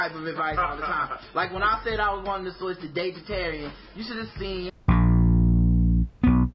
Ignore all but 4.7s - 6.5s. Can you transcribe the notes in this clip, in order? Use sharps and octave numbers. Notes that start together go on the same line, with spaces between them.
A#1 A#2
B1 B3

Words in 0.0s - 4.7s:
type of advice all the time. Like when I said I was wanting to switch to vegetarian, you should have seen